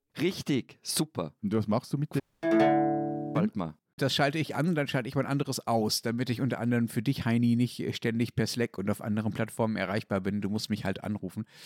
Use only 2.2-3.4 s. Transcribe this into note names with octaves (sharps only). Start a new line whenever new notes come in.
E3
A2
D3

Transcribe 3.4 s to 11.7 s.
Gefällt mir. das schalte ich an und dann schalte ich mein anderes aus, damit ich unter anderem für dich, Heini, nicht ständig per Slack und auf anderen Plattformen erreichbar bin. Du musst mich halt anrufen.